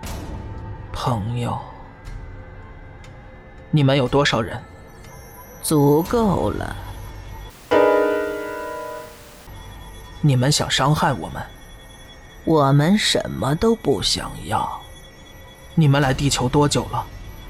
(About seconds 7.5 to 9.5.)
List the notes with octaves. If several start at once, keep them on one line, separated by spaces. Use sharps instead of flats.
D4 D#4 G#4 A#4 B4